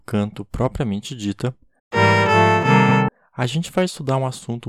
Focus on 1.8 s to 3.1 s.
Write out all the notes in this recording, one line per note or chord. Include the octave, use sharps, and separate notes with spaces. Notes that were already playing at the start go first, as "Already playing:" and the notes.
G#2 E3 G3 A#3 A#4
G#2 F3 A3 A4
C3 D#3 G3 A#3 A4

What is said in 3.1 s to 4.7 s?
a gente vai estudar um assunto